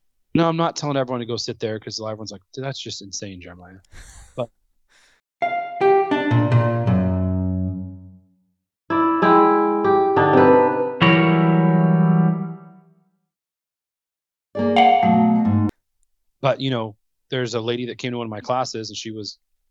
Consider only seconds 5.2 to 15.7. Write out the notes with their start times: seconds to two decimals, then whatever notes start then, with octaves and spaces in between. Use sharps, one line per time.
5.42 F5
5.81 G4
6.11 D4
6.31 A#2
6.52 A#2
6.87 F#2
8.90 E4 D5
9.22 G#3 E4 G5
9.84 G4
10.16 D3 D4 D#4
10.33 C3 B4
11.01 E3 F#3 G3 E4 A#4 C#5
14.55 A#3 G#4 D5
14.76 F5 F#5
15.03 B2 F#3 A3
15.45 G#2